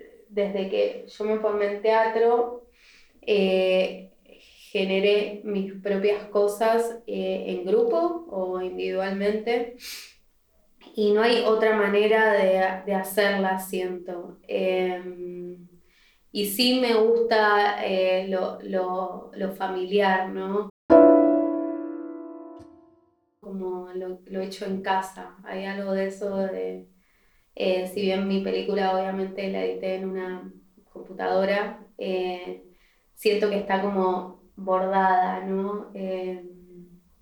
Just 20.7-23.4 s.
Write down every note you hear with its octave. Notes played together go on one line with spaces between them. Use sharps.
D4 E4 F4 B4 C#5 E5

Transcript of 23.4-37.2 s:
Como lo, lo, hecho en casa. Hay algo de eso de, eh, si bien mi película obviamente la edité en una computadora, siento que está como bordada, ¿no?